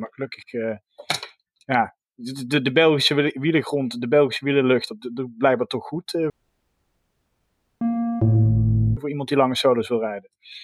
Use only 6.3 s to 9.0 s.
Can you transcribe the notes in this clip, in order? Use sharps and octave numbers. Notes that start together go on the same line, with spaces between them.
A#3
F#1 A2
G#1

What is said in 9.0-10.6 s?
voor iemand die lange solos wil rijden.